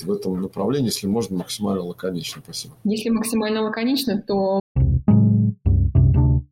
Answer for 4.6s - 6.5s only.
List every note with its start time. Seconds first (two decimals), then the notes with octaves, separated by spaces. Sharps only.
4.76 E1 C2
5.08 A2 C#3 F#3 G#3
5.66 C2 F#2
5.95 C2 F#2 C3
6.14 D2 C3 D4